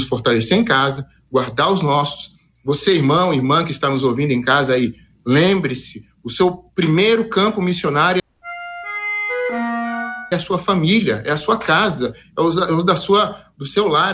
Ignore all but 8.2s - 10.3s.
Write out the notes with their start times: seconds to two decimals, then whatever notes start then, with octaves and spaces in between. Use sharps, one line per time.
8.44 F5
8.84 G#4
9.29 B4
9.51 A#3
9.83 F#5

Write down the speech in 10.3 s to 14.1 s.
é a sua família, é a sua casa, é o da sua do seu lar